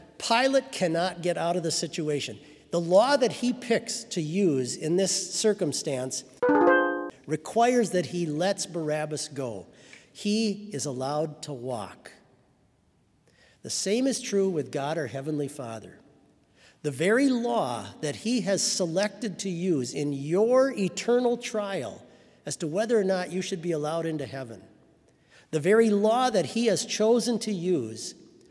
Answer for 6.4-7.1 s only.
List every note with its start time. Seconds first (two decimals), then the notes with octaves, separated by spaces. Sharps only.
6.43 B4
6.49 D4
6.55 G#4
6.61 F4
6.67 C5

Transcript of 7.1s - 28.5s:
requires that he lets Barabbas go. He is allowed to walk. The same is true with God, our Heavenly Father. The very law that He has selected to use in your eternal trial as to whether or not you should be allowed into heaven, the very law that He has chosen to use